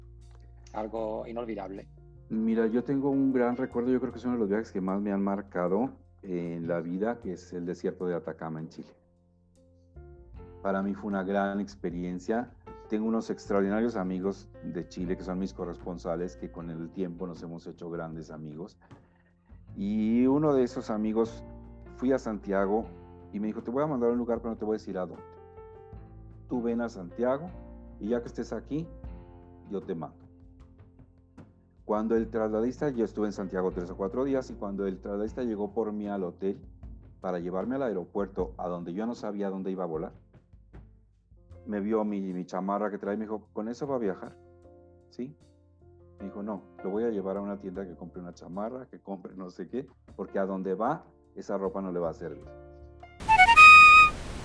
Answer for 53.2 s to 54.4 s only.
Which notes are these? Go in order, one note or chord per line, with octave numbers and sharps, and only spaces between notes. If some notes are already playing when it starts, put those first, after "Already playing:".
A5
F#5
A#5
D#6